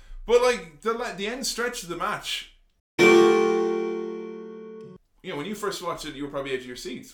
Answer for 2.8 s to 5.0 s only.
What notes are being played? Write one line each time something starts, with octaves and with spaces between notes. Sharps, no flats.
F#3 A3 F4 G4 A#4